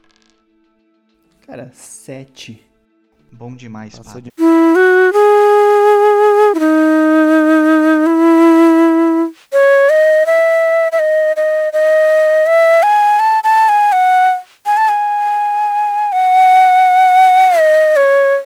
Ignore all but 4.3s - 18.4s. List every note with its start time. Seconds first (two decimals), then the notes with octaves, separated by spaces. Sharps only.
4.39 E4
4.75 F#4
5.13 G#4
6.55 E4
6.60 D#4
8.06 E4
9.53 C#5
9.90 D#5
10.26 E5
10.92 E5
10.99 D#5
11.36 D#5
11.73 D#5
12.46 E5
12.83 G#5
13.19 A5
13.44 A5
13.69 G#5
13.92 F#5
14.66 G#5
14.77 A5
14.89 G#5
16.12 F#5
17.59 D#5
17.96 C#5